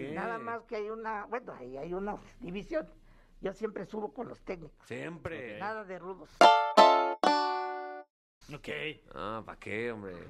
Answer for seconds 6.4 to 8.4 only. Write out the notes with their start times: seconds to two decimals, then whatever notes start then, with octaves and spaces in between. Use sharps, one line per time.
6.41 A4 A#4 D5 F5
6.77 C#4 F4 A4 D#5 E5
7.23 D4 F#4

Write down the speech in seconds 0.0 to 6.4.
Nada más que hay una, bueno, ahí hay una división. Yo siempre subo con los técnicos, Siempre. nada de rudos.